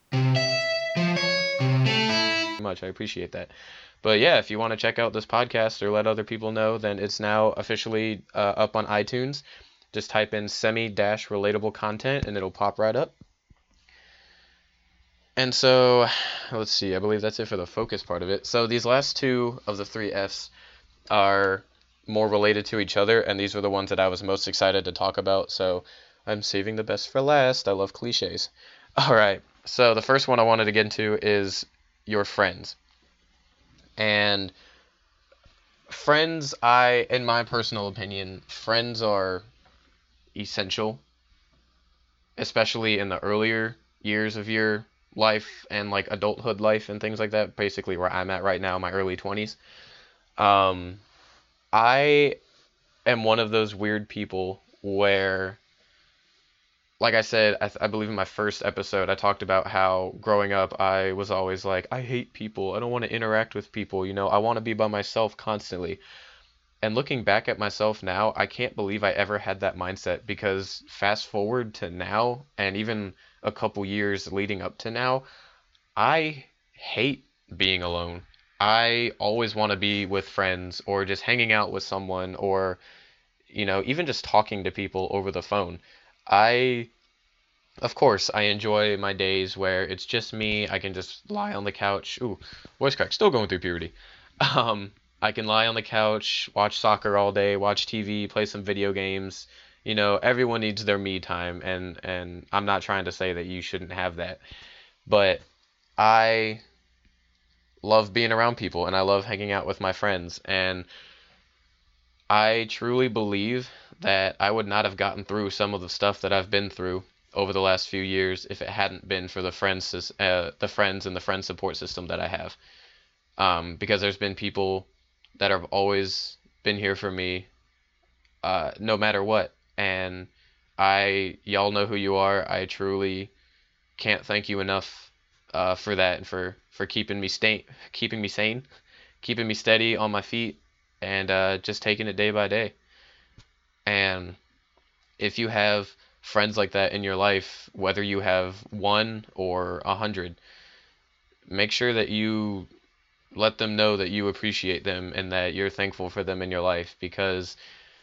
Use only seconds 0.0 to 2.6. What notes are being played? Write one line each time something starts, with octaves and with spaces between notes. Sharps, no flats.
C3
E5
F3
C#5
C3
A3
E4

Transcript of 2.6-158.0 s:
much. I appreciate that. But yeah, if you want to check out this podcast or let other people know, then it's now officially uh, up on iTunes. Just type in semi dash relatable content, and it'll pop right up. And so, let's see. I believe that's it for the focus part of it. So these last two of the three Fs are more related to each other, and these were the ones that I was most excited to talk about. So I'm saving the best for last. I love cliches. All right. So the first one I wanted to get into is your friends. And friends, I, in my personal opinion, friends are essential, especially in the earlier years of your life and like adulthood life and things like that. Basically, where I'm at right now, my early 20s. Um, I am one of those weird people where like I said, I, th- I believe in my first episode, I talked about how growing up, I was always like, I hate people. I don't want to interact with people. You know, I want to be by myself constantly. And looking back at myself now, I can't believe I ever had that mindset because fast forward to now, and even a couple years leading up to now, I hate being alone. I always want to be with friends or just hanging out with someone or, you know, even just talking to people over the phone. I, of course, I enjoy my days where it's just me. I can just lie on the couch. Ooh, voice crack. Still going through puberty. Um, I can lie on the couch, watch soccer all day, watch TV, play some video games. You know, everyone needs their me time, and and I'm not trying to say that you shouldn't have that, but I love being around people and I love hanging out with my friends and I truly believe that I would not have gotten through some of the stuff that I've been through over the last few years if it hadn't been for the friends, uh, the friends and the friend support system that I have. Um, because there's been people that have always been here for me, uh, no matter what. And I, y'all know who you are. I truly can't thank you enough uh, for that and for for keeping me sta- keeping me sane, keeping me steady on my feet, and uh, just taking it day by day. And if you have friends like that in your life, whether you have one or a hundred, make sure that you let them know that you appreciate them and that you're thankful for them in your life because